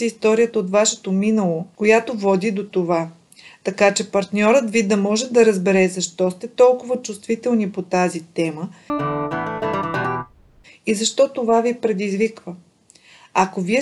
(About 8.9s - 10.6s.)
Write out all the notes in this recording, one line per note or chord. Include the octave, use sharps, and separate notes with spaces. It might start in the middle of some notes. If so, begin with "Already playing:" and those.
Already playing: D4
E2 D3
A2 E3 B3
A3
G2 E3 A3
G3
E3
E2 B2 G3
G4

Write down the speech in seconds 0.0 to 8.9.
си историята от вашето минало, която води до това. Така че партньорът ви да може да разбере защо сте толкова чувствителни по тази тема